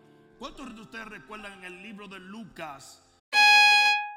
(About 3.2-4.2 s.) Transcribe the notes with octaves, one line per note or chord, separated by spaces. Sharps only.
G#5